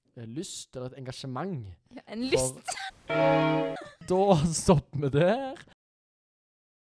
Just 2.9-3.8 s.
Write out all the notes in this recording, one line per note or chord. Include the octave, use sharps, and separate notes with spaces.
D#3 C#4 G#4 A#4 E5